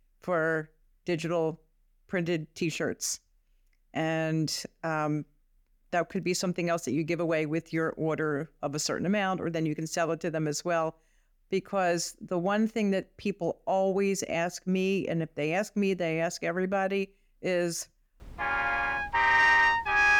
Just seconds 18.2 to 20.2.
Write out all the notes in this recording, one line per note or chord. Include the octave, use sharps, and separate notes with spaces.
G3 A#3 C#4 F4 G#5
C4 D#4 G4 A#5
G#3 D#4 G4 G#5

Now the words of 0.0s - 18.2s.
for digital printed t shirts. And um, that could be something else that you give away with your order of a certain amount, or then you can sell it to them as well because the one thing that people always ask me, and if they ask me, they ask everybody, is,